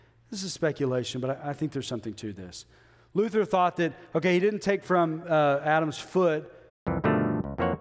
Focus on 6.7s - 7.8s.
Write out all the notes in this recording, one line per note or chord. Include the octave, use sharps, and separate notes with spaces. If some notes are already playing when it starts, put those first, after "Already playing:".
C2 F2 E3
G2 B2 D3 D#3 F3 A3
C#2
F2 E3 A#3 C5 C#5 F#5